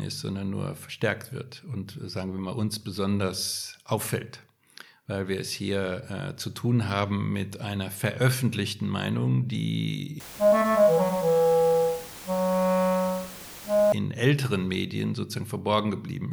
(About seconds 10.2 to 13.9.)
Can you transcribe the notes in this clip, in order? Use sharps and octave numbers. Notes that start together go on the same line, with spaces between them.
G#3
A3
A3
G#3
E3
F#3
F#3
E3
F#3
G#3